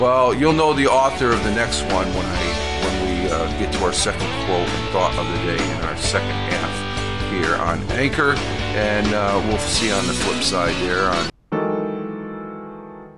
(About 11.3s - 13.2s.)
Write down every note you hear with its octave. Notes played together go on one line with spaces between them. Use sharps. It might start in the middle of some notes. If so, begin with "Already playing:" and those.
D#3 E3 F#3 G#3 A#3 A4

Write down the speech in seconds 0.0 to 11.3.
Well, you'll know the author of the next one when I uh, get to our second quote and thought of the day in our second half here on Anchor. And uh, we'll see on the flip side there on